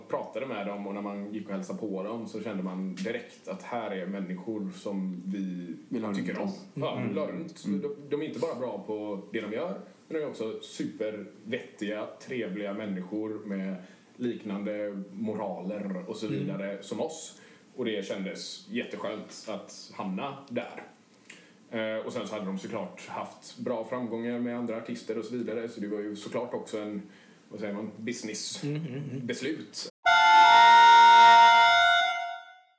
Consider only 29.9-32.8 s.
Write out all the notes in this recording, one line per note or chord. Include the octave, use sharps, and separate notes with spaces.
F5 F#5 A5
A#5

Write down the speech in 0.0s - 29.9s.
pratade med dem och när man gick och hälsade på dem så kände man direkt att här är människor som vi Vill tycker om. Ja, vill ha runt. De, de är inte bara bra på det de gör men de är också supervettiga, trevliga människor med liknande moraler och så vidare som oss. Och det kändes jätteskönt att hamna där. Eh, och sen så hade de såklart haft bra framgångar med andra artister och så vidare så det var ju såklart också en vad säger man, businessbeslut.